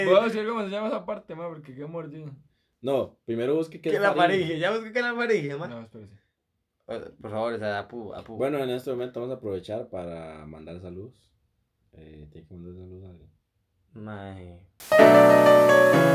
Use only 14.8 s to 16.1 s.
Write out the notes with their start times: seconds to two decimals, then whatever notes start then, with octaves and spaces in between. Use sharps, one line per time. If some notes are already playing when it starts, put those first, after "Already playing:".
14.92 D#5
14.98 B2 F#3 A3 D4 E5
15.14 D5
15.30 D#5
15.46 D5
15.69 C#5
15.93 C#3 E3 C#5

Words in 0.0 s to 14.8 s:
A decir cómo se llama esa parte, ma, porque qué mordido. No, primero busque qué Que es la faringe. faringe, ya busqué que la faringe, mae. No, espérese. Por favor, o sea, apu, apu. Bueno, en este momento vamos a aprovechar para mandar saludos. Eh, tiene que mandar saludos a alguien. Mae.